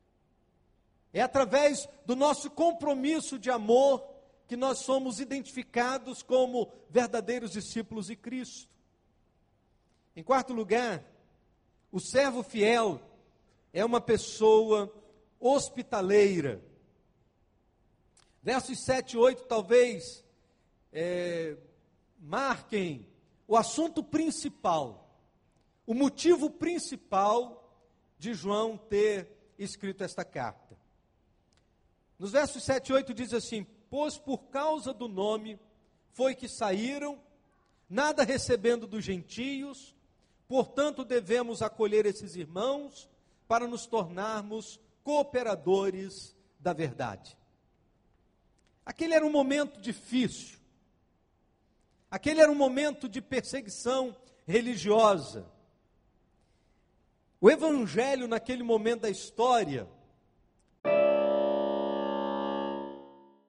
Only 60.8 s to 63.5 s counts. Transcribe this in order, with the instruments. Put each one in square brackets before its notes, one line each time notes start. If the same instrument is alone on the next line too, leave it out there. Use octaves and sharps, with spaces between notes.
[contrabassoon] C#2 [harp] D5 E5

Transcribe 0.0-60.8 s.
É através do nosso compromisso de amor que nós somos identificados como verdadeiros discípulos de Cristo. Em quarto lugar, o servo fiel é uma pessoa hospitaleira. Versos 7 e 8 talvez é, marquem o assunto principal, o motivo principal de João ter escrito esta carta. Nos versos 7 e 8 diz assim: Pois por causa do nome foi que saíram, nada recebendo dos gentios, portanto devemos acolher esses irmãos para nos tornarmos cooperadores da verdade. Aquele era um momento difícil, aquele era um momento de perseguição religiosa. O evangelho, naquele momento da história,